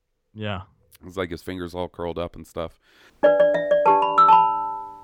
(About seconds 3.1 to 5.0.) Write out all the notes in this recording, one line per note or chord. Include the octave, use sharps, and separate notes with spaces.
D4 B4 D5
D5
E5
D5
D4 G4 B4 A5
B5
E6
A5
B5